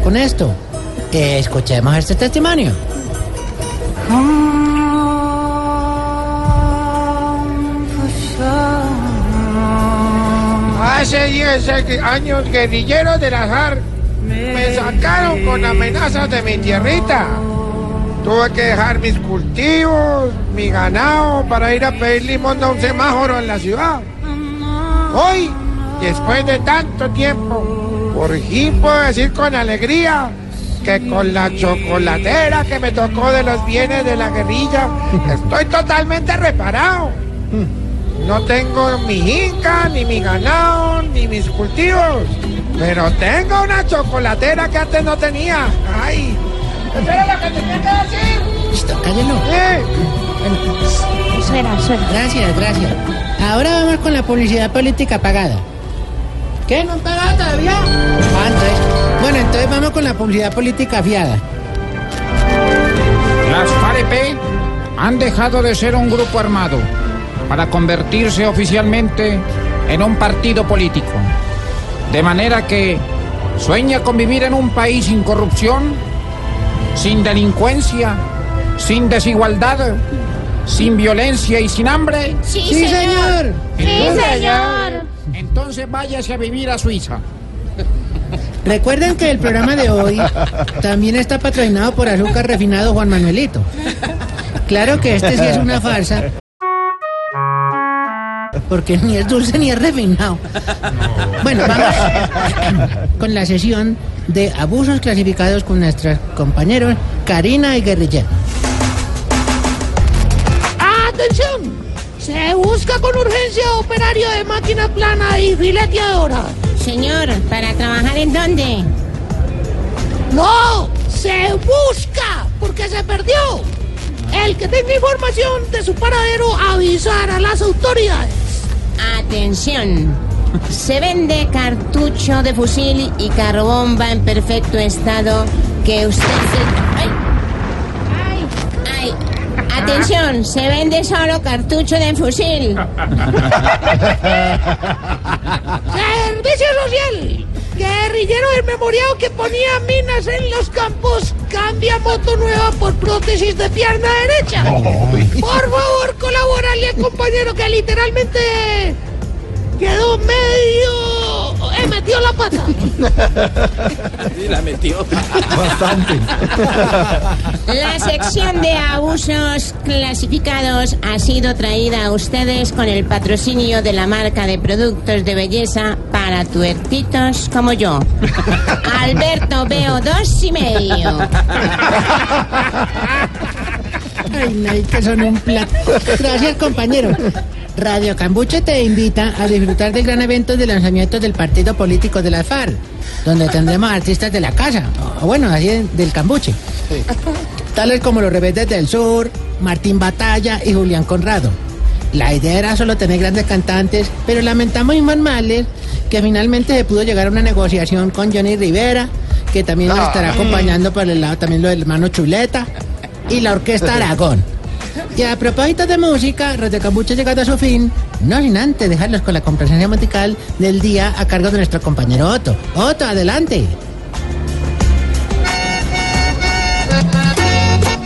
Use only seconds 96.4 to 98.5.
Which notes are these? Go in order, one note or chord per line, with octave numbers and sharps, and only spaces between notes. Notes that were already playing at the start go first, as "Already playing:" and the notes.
F#4
D#5
C#3
C#4
A3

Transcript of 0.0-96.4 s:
con esto. Escuchemos este testimonio. Hace 10 años guerrilleros de la FARC me sacaron con amenazas de mi tierrita. Tuve que dejar mis cultivos, mi ganado para ir a pedir limón a un semáforo en la ciudad. Hoy, después de tanto tiempo, por fin puedo decir con alegría que con la chocolatera que me tocó de los bienes de la guerrilla, estoy totalmente reparado. No tengo mi inca, ni mi ganado, mis cultivos. Pero tengo una chocolatera que antes no tenía. ¡Ay! ¡Eso era lo que tenía que decir! Listo, cállalo. ¿Eh? Suena, suena. Gracias, gracias. Ahora vamos con la publicidad política pagada. ¿Qué? ¿No han pagado todavía? Ah, entonces- Bueno, entonces vamos con la publicidad política fiada. Las FAREP han dejado de ser un grupo armado para convertirse oficialmente en un partido político. De manera que sueña con vivir en un país sin corrupción, sin delincuencia, sin desigualdad, sin violencia y sin hambre. Sí, señor. Entonces- Entonces váyase a vivir a Suiza. Recuerden que el programa de hoy también está patrocinado por azúcar refinado Juan Manuelito. Claro que este sí es una farsa,